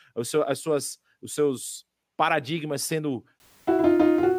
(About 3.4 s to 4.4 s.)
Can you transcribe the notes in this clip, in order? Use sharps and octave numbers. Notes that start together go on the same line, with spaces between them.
E4 F#4
E4
D#4 F4
D#4 F4
F4
F#4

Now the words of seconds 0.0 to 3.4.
os seus, as suas, os seus paradigmas sendo